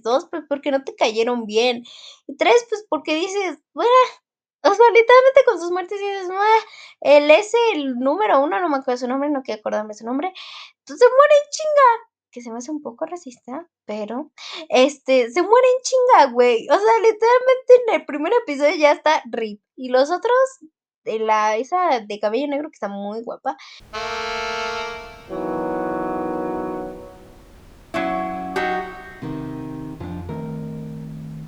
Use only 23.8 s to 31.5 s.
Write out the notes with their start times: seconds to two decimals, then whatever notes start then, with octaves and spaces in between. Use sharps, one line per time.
23.95 A3 A#3
25.29 D#3 E3 F#3 B3
27.94 F#3 C#4 E4
28.56 F#3 D#4 F#4 G4
29.22 C3 D#3
30.00 F2 F3 D4
30.29 D#3 A3 C4 A#4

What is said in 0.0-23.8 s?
Dos, pues porque no te cayeron bien. Y tres, pues porque dices, bueno, o sea, literalmente con sus muertes dices, el ese, el número uno, no me acuerdo su nombre, no quiero acordarme su nombre. Entonces muere en chinga. Que se me hace un poco racista, pero este, se muere en chinga, güey. O sea, literalmente en el primer episodio ya está RIP. Y los otros la, esa de cabello negro que está muy guapa,